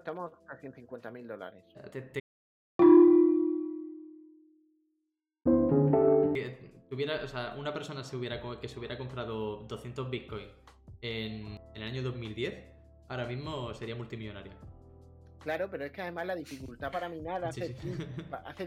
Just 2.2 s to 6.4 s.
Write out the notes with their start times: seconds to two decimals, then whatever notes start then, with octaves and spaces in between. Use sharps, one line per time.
2.79 D#4 F4
5.46 D2 B3 D4 E4 C5
5.71 D3 C#4 G#4
5.93 D4 G4 A4 E5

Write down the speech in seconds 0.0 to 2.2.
estamos casi en 50.000 dólares.